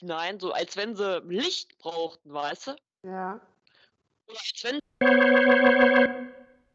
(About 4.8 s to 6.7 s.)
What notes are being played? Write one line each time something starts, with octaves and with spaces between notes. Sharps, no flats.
B3 C5 C#5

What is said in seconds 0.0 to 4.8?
hinein, so als wenn sie Licht brauchten, weißt du? Ja. Oder als wenn